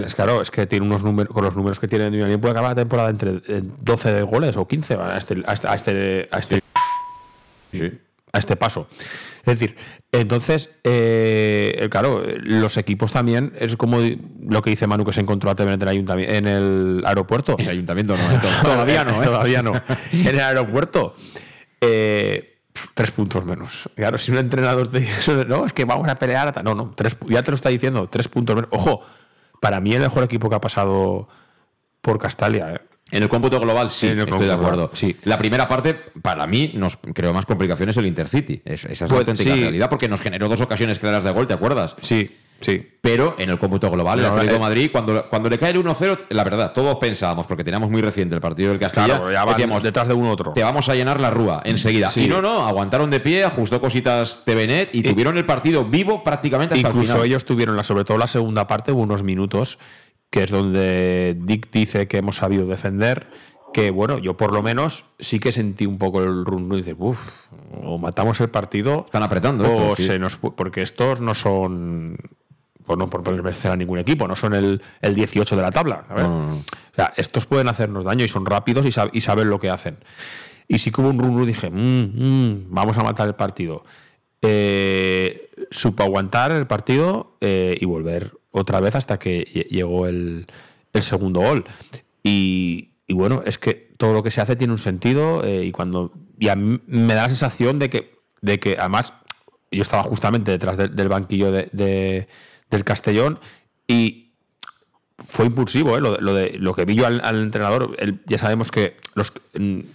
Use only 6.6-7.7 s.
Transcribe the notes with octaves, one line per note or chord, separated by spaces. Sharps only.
B5